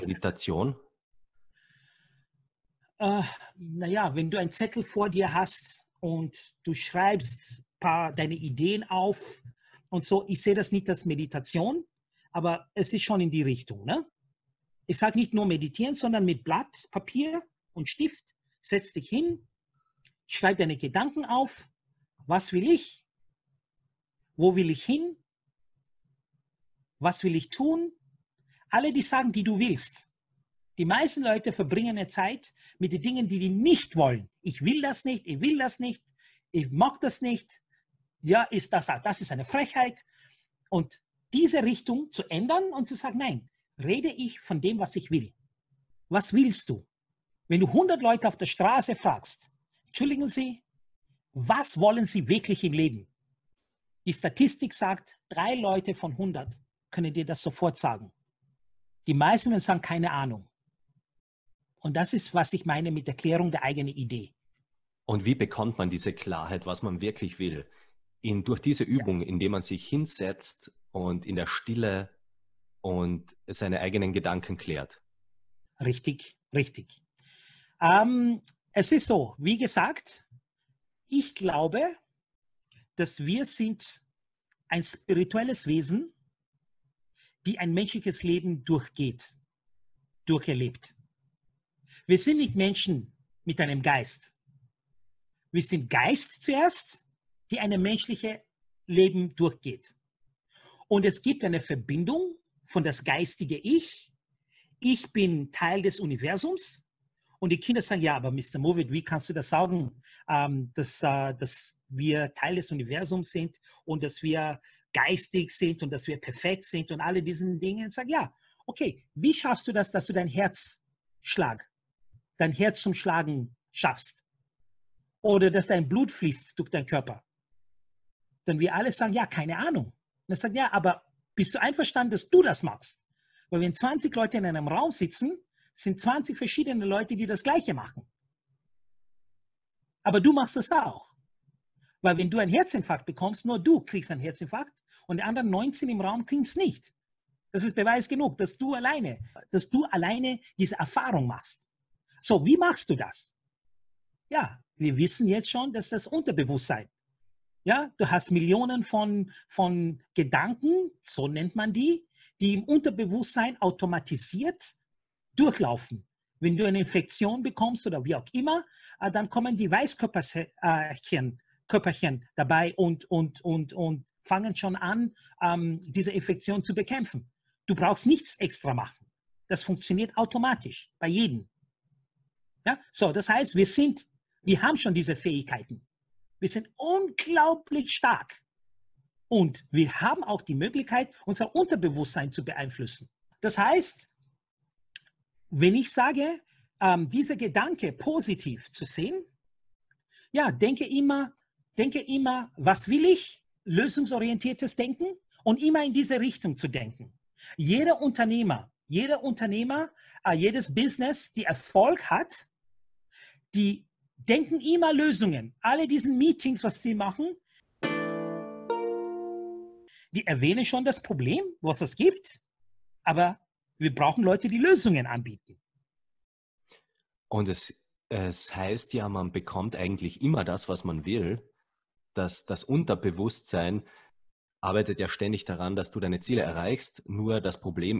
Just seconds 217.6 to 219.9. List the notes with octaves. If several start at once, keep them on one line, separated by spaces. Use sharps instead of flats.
E3 A3 D4 D5
F4 A#4